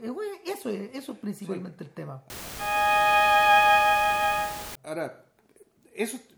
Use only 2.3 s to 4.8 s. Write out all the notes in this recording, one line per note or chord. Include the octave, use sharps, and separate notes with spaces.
D#5 G#5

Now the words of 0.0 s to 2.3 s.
eso, es, eso principalmente el tema.